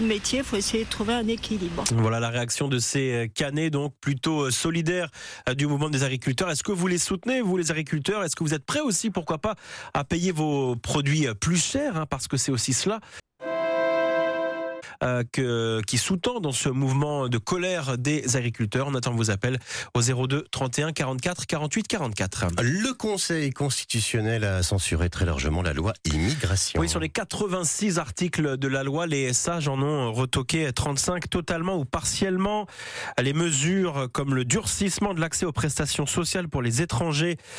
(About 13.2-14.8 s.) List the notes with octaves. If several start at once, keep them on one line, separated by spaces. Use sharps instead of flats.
E4 C5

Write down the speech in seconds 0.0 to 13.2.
métiers, il faut essayer de trouver un équilibre. Voilà la réaction de ces euh, canets, donc plutôt euh, solidaires euh, du mouvement des agriculteurs. Est-ce que vous les soutenez, vous les agriculteurs? Est-ce que vous êtes prêts aussi, pourquoi pas, à payer vos produits plus chers hein, Parce que c'est aussi cela